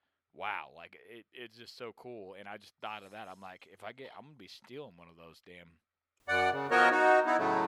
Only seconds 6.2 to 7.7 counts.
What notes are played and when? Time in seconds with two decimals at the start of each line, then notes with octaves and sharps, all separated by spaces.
6.28 F#2 D5 F#5
6.53 C#3
6.71 F3 B3 F#4 A#4 C#5 D#5
6.91 D#4 F#4
7.26 B3 D#4 E4
7.38 A2 C#3 F#3 A3